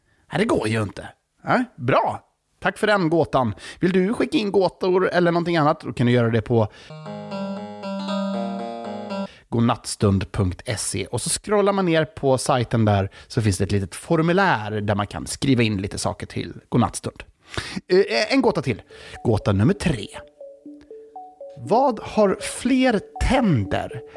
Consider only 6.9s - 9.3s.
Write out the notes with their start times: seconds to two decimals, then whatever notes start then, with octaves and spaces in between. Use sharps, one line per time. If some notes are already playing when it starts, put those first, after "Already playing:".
Already playing: D#3
7.06 G#2
7.31 G3
7.57 G#2
7.83 G3
7.99 D4
8.08 G3 D#4
8.34 A#2
8.59 A#2
8.85 G#2
9.10 G3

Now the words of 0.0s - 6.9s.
Nej det går ju inte. Bra. Tack för den gåtan. Vill du skicka in gåtor eller någonting annat, då kan du göra det på